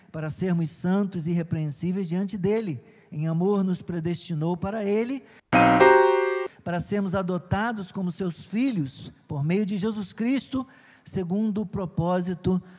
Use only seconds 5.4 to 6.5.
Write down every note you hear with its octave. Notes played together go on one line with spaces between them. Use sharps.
B1 C4 D#4 F5 D#7
F#4 G4 C5 A#5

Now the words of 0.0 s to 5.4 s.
para sermos santos e irrepreensíveis diante dele. Em amor nos predestinou para ele,